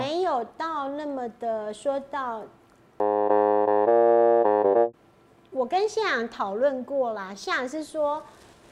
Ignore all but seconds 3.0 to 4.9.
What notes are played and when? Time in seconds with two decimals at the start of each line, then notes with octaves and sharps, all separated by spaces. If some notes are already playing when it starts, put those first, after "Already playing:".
Already playing: G#2
3.29 G#2
3.67 G#2
3.87 A#2
4.44 G#2
4.63 G2
4.75 A#2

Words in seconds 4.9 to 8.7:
我跟县长讨论过啦，县长是说。